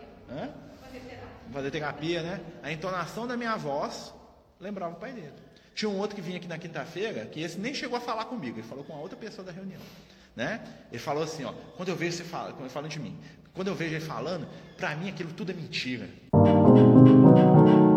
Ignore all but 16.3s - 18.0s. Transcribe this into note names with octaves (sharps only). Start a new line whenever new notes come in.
G2 D#3 G3 A#3
B2 G#3 C4 D#4
C3 D#3 G#3 C4
D#3 F#3 B3 D#4
D#3 F#3 A3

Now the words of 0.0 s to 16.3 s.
Hã? Fazer terapia, né? A entonação da minha voz lembrava o pai dele. Tinha um outro que vinha aqui na quinta-feira, que esse nem chegou a falar comigo, ele falou com a outra pessoa da reunião. Né? Ele falou assim, ó, quando eu vejo você falando, falando de mim, quando eu vejo ele falando, para mim aquilo tudo é mentira.